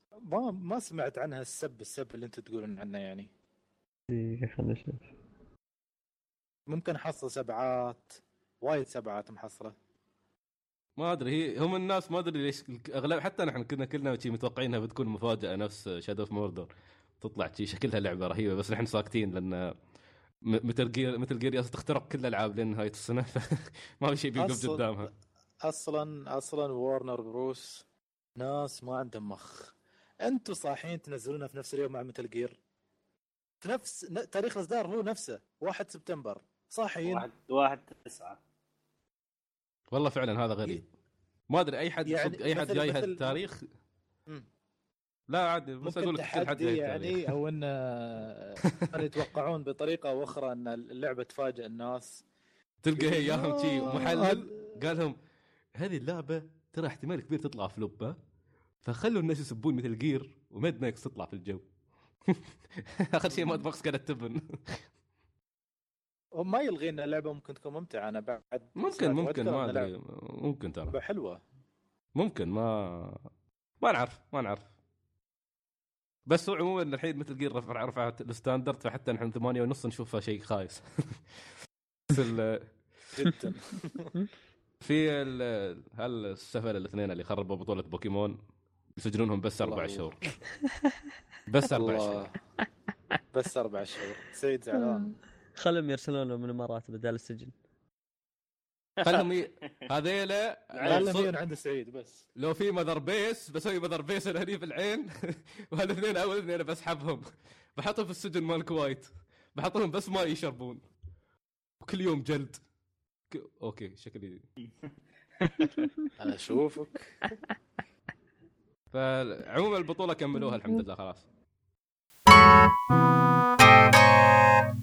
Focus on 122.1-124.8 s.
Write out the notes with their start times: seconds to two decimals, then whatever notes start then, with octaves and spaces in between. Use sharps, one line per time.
122.27 E2 G2 G#3 F#4 A4 C#5 B5 C#6
122.90 C3 E3 B3
123.59 G#2 B2 G4 A4 C5 D#5 G5 C6
123.93 C5 C#5 D#5 G#5 A#5 C#6